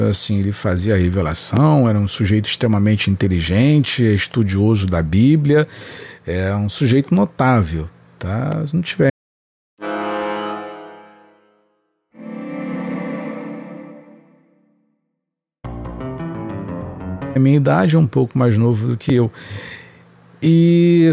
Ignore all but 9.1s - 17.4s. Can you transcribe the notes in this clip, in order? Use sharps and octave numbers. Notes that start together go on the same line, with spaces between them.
G#2 E3 F3
D#3 E3 F#3 A3 C4 D4
A#1
A#1
C3
E3
A2
G2
F2
F1
F#2
C#3